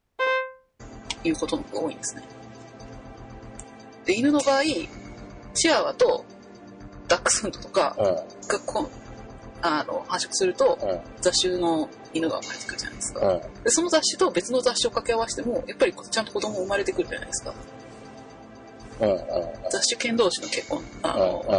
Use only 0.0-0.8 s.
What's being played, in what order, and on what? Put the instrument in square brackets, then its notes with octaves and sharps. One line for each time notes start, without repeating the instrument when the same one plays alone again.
[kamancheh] C5